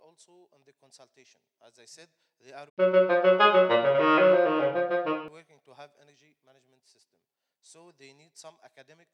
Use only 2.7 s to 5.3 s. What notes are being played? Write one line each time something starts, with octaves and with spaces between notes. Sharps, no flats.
F#3
F#3
F3
F#3
G#3
F#3
A#2
C#3
C#3
D#3
F#3
F3
D#3
C#3
F3
F3
D#3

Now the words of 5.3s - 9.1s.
working to have energy management system. So they need some academic